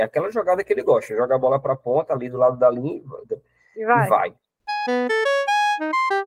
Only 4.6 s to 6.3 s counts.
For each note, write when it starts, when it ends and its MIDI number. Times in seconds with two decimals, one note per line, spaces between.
4.68 4.84 80
4.87 5.07 59
5.09 5.25 69
5.25 5.42 73
5.48 5.74 80
5.80 5.92 63
5.93 6.07 84
6.11 6.20 67